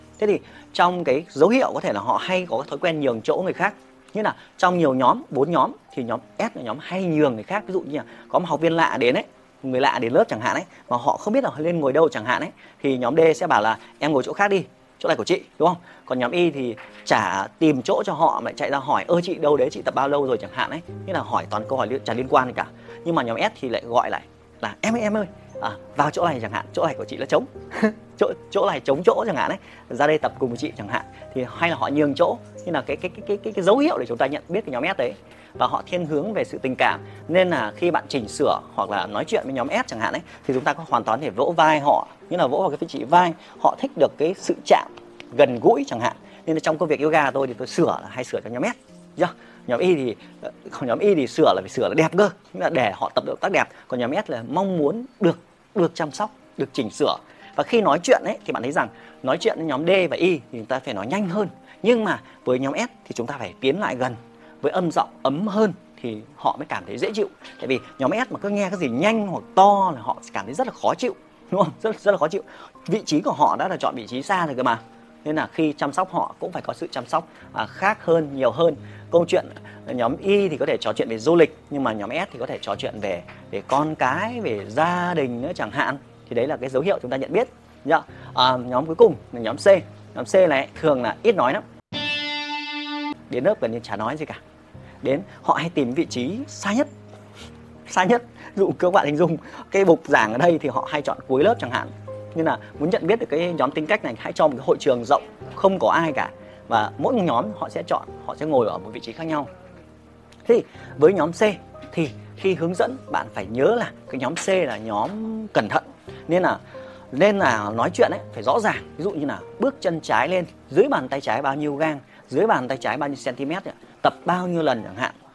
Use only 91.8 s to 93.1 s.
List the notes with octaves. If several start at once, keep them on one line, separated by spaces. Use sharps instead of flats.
D4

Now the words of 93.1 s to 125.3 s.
đến lớp gần như chả nói gì cả. Đến họ hay tìm vị trí xa nhất xa nhất dụ các bạn hình dung cái bục giảng ở đây thì họ hay chọn cuối lớp chẳng hạn. Nên là muốn nhận biết được cái nhóm tính cách này hãy cho một cái hội trường rộng không có ai cả. Và mỗi nhóm họ sẽ chọn họ sẽ ngồi ở một vị trí khác nhau. Thì với nhóm C thì khi hướng dẫn bạn phải nhớ là cái nhóm C là nhóm cẩn thận. Nên là nên là nói chuyện ấy phải rõ ràng. Ví dụ như là bước chân trái lên dưới bàn tay trái bao nhiêu gang dưới bàn tay trái bao nhiêu cm ấy, tập bao nhiêu lần chẳng hạn.